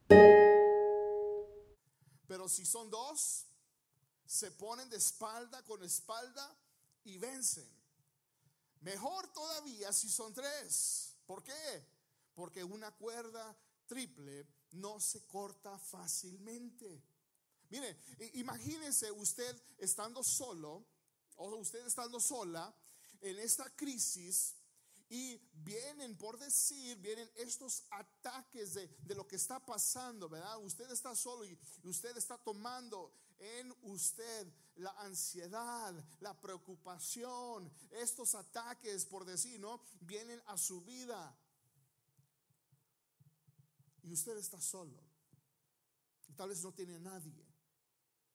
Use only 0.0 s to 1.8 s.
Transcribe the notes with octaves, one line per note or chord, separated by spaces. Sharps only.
G#4 D#5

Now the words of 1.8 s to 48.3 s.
Pero si son dos, se ponen de espalda con espalda y vencen. Mejor todavía si son tres. ¿Por qué? Porque una cuerda triple no se corta fácilmente. Mire, imagínese usted estando solo, o usted estando sola, en esta crisis, y vienen, por decir, vienen estos ataques de, lo que está pasando, ¿verdad? Usted está solo y usted está tomando en usted la ansiedad, la preocupación, estos ataques, por decir, ¿no? Vienen a su vida. Y usted está solo. Tal vez no tiene nadie.